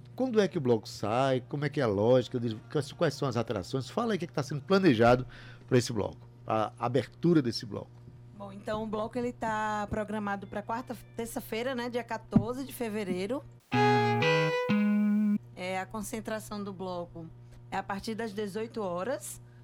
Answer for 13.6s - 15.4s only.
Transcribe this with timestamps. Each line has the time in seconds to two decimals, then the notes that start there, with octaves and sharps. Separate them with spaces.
13.73 B2 G#4
13.97 A#2
14.22 D#3 B4
14.70 G#3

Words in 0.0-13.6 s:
quando é que o bloco sai? Como é que é a lógica? Quais- Quais são as atrações? Fala aí o que está sendo planejado para esse bloco, a abertura desse bloco. Bom, então o bloco ele tá programado para quarta, terça-feira, né, dia 14 de fevereiro.